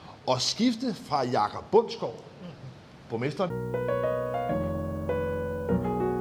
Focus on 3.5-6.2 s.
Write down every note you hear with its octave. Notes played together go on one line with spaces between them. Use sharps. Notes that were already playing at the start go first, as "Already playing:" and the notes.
Already playing: B1 B2 A#4
B4
C#5
D#5
F5
F1 F2 D#3 C#5
B4
B1 B2 A#4
G#4
F#4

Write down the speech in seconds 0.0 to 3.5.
og skifte fra Jakob Bundsgaard, borgmesteren